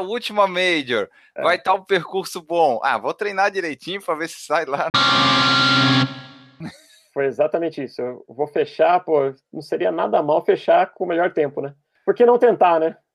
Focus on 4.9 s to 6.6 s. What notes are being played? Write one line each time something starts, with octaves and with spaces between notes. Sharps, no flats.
C3 C#4